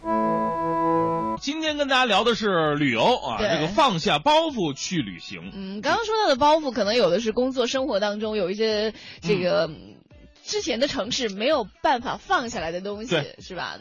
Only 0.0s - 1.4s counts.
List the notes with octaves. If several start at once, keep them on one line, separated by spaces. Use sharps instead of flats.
A2 E4
E3
E3
E3
E3
A2
A2